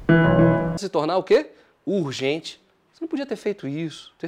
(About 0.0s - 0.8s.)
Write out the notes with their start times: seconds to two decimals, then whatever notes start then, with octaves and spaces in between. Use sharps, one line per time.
0.09 E3
0.24 B1
0.39 E3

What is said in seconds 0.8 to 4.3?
a se tornar o quê? Urgente. Você não podia ter feito isso, ter